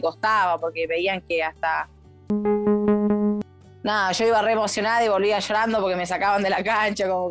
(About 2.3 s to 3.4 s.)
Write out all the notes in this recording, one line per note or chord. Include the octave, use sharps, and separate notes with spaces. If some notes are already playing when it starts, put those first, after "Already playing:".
Already playing: G#3
G#4
G#3
G#3
G#3